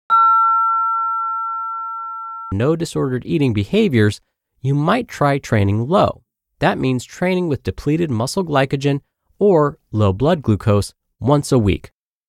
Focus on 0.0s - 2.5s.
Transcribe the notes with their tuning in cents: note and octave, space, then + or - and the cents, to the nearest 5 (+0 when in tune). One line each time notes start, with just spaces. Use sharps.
A5 +40 E6 +45